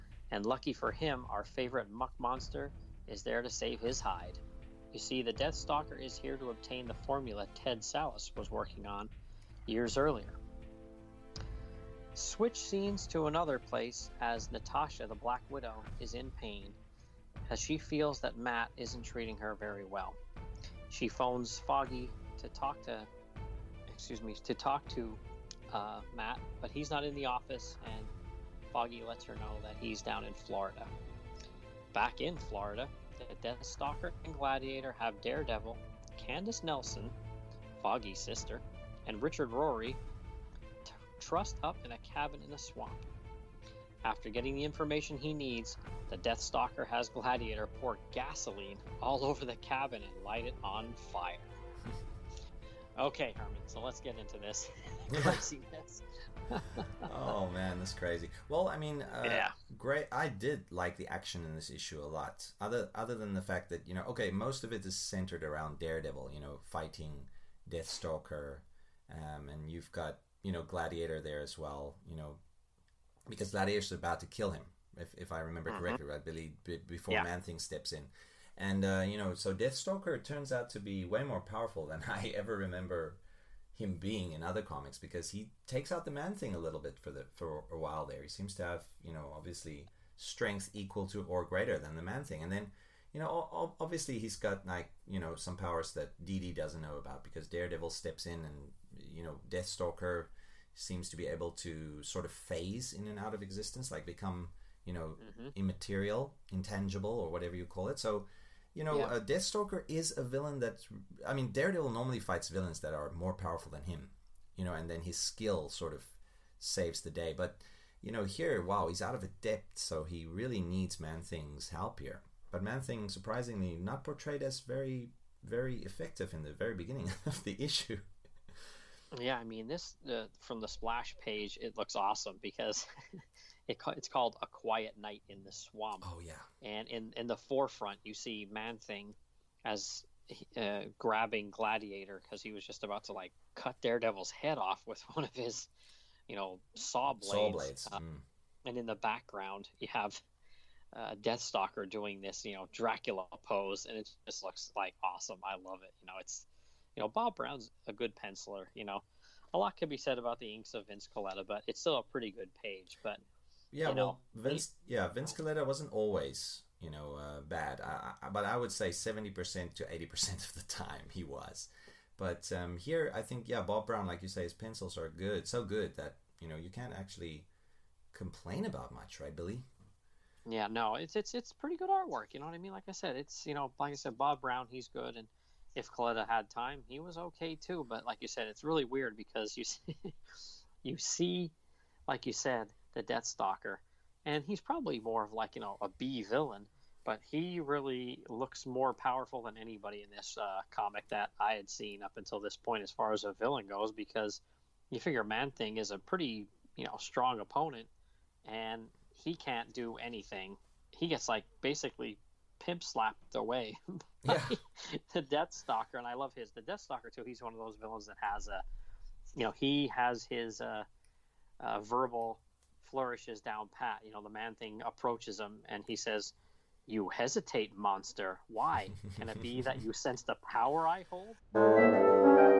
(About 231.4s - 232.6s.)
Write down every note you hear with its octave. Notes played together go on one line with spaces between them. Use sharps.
A2 G#3
C2 A#3 E5
G2 A4
G2
C#4
D#5 G5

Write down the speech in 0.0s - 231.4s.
and lucky for him, our favorite muck monster is there to save his hide. You see, the Death Stalker is here to obtain the formula Ted Sallis was working on years earlier. Switch scenes to another place as Natasha, the Black Widow, is in pain as she feels that Matt isn't treating her very well. She phones Foggy to talk to, excuse me, to talk to uh, Matt, but he's not in the office, and Foggy lets her know that he's down in Florida. Back in Florida, the Deathstalker and Gladiator have Daredevil, Candace Nelson, Foggy's sister, and Richard Rory t- trussed up in a cabin in a swamp. After getting the information he needs, the Death Stalker has Gladiator pour gasoline all over the cabin and light it on fire. okay, Herman, so let's get into this craziness. oh man, that's crazy. Well, I mean, uh, Yeah. great. I did like the action in this issue a lot. Other other than the fact that you know, okay, most of it is centered around Daredevil. You know, fighting Deathstalker, um, and you've got you know Gladiator there as well. You know, because Gladiator's about to kill him, if if I remember correctly, right, Billy, b- before Yeah. Man Thing steps in. And uh, you know, so Deathstalker turns out to be way more powerful than I ever remember him being in other comics because he takes out the man thing a little bit for the for a while there. He seems to have you know obviously strength equal to or greater than the man thing, and then you know obviously he's got like you know some powers that Dee doesn't know about because Daredevil steps in and you know Deathstalker seems to be able to sort of phase in and out of existence, like become you know immaterial, intangible, or whatever you call it. So you know, Yeah. uh, Deathstalker is a villain that, I mean, Daredevil normally fights villains that are more powerful than him, you know, and then his skill sort of saves the day. But, you know, here, wow, he's out of a depth, so he really needs Man Thing's help here. But Man Thing, surprisingly, not portrayed as very, very effective in the very beginning of the issue. Yeah, I mean this uh, from the splash page. It looks awesome because it it's called a quiet night in the swamp, Oh, yeah. and in in the forefront you see Man Thing as uh, grabbing Gladiator because he was just about to like cut Daredevil's head off with one of his, you know, saw blades. Saw blades. Uh, Mm. and in the background you have uh, Deathstalker doing this, you know, Dracula pose, and it just looks like awesome. I love it. You know, it's you know Bob Brown's a good penciler. You know, a lot can be said about the inks of Vince Colletta, but it's still a pretty good page. But Yeah, you well, know, Vince. Yeah, Vince Colletta wasn't always, you know, uh, bad. I, I, but I would say seventy percent to eighty percent of the time he was. But um, here, I think, yeah, Bob Brown, like you say, his pencils are good, so good that you know you can't actually complain about much, right, Billy? yeah, no, it's it's it's pretty good artwork. You know what I mean? Like I said, it's you know, like I said, Bob Brown, he's good, and if Colletta had time, he was okay too. But like you said, it's really weird because you see, you see, like you said, the Death Stalker, and he's probably more of like you know a B villain, but he really looks more powerful than anybody in this uh, comic that I had seen up until this point, as far as a villain goes. Because you figure Man Thing is a pretty you know strong opponent, and he can't do anything. He gets like basically pimp slapped away Yeah. the Deathstalker, and I love his. The Death Stalker too. He's one of those villains that has a, you know, he has his uh, uh, verbal flourishes down pat. You know, the man thing approaches him and he says, "You hesitate, monster. Why? Can it be that you sense the power I hold?